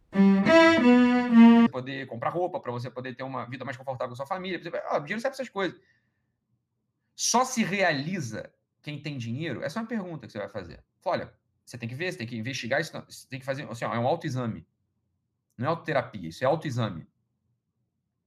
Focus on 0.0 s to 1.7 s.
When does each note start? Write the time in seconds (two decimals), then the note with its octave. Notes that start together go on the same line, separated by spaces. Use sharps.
0.14 G3
0.47 E4
0.83 B3
1.33 A#3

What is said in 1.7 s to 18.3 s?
poder comprar roupa, para você poder ter uma vida mais confortável com sua família. Você... Ah, o dinheiro serve para essas coisas. Só se realiza quem tem dinheiro? Essa é uma pergunta que você vai fazer. Olha, você tem que ver, você tem que investigar isso, você tem que fazer, assim, ó, é um autoexame. Não é autoterapia, isso é autoexame.